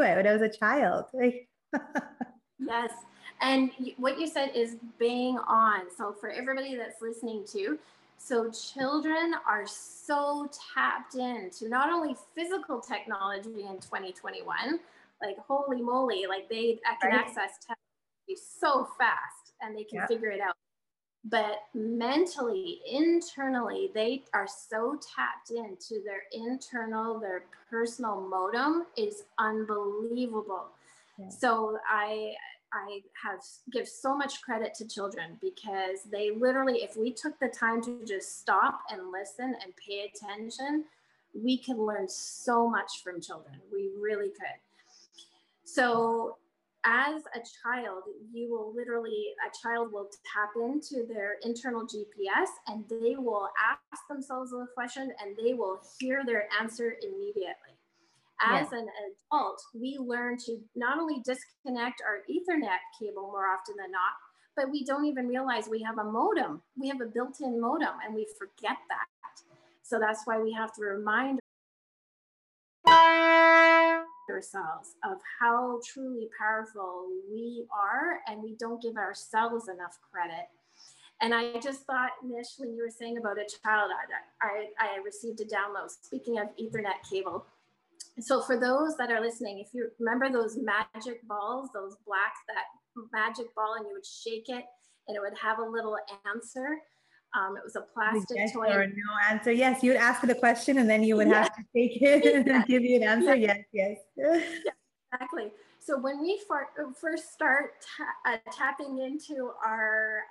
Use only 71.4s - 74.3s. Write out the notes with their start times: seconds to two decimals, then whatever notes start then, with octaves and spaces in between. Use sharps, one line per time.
72.87 E4 B5 G6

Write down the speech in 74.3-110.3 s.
ourselves of how truly powerful we are, and we don't give ourselves enough credit. And I just thought, Nish, when you were saying about a child, I, I, I received a download. Speaking of Ethernet cable, so for those that are listening, if you remember those magic balls, those black, that magic ball, and you would shake it and it would have a little answer. Um, it was a plastic yes toy. Or no answer. Yes, you would ask the question and then you would have to take it and give you an answer. Yes, yes. yes. exactly. So when we for, first start ta- uh, tapping into our